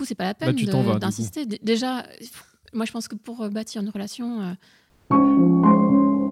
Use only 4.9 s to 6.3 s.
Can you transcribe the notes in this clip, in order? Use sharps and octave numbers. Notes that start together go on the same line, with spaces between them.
C#2 C#6
F3
G#3 C6
C#3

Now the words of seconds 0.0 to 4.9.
coup c'est pas la Là, peine d'insister. Déjà, moi je pense que pour euh, bâtir une relation, euh,